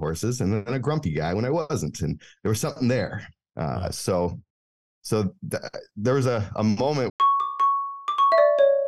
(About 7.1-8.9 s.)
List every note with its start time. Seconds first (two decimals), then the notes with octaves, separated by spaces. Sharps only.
7.20 C#6
7.40 D6
7.60 C#6
8.08 D6
8.18 C#6
8.32 E5
8.38 D5
8.59 C#5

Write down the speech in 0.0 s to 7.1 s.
the horses, and then a grumpy guy when I wasn't, and there was something there. Uh, so, so th- there was a, a moment